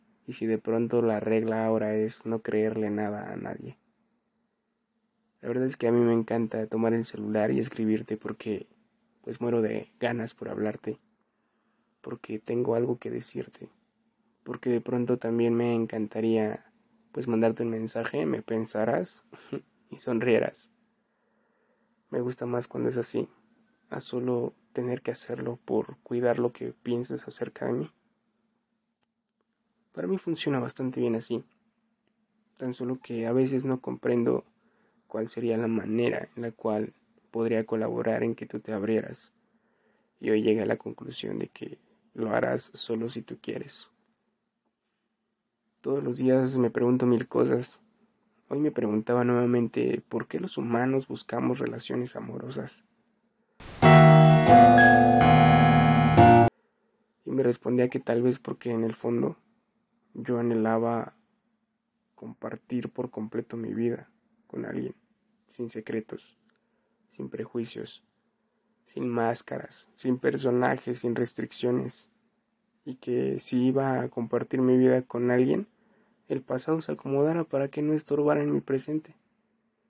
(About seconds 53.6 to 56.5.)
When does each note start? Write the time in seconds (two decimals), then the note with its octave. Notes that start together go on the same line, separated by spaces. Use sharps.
53.82 D#3 A#3 F#4 E5
54.46 D2 A#2 B3
54.78 G#6
55.21 D#2
56.17 A#2 D4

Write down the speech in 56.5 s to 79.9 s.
Y me respondía que tal vez porque en el fondo yo anhelaba compartir por completo mi vida con alguien, sin secretos, sin prejuicios, sin máscaras, sin personajes, sin restricciones, y que si iba a compartir mi vida con alguien, el pasado se acomodara para que no estorbara en mi presente.